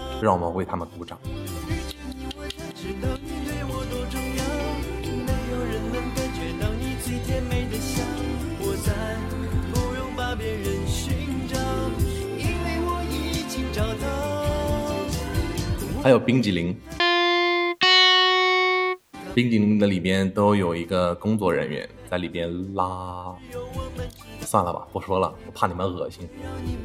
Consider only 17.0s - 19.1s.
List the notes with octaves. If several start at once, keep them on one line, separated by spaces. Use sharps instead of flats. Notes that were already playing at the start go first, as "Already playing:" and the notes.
Already playing: F4
F#4